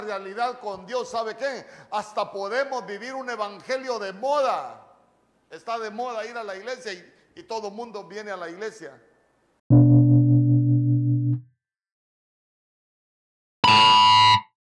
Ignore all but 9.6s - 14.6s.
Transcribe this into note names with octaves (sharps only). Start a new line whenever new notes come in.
B2 D4
A5 B5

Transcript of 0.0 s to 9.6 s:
realidad con Dios. ¿Sabe qué? Hasta podemos vivir un evangelio de moda. Está de moda ir a la iglesia y, y todo el mundo viene a la iglesia.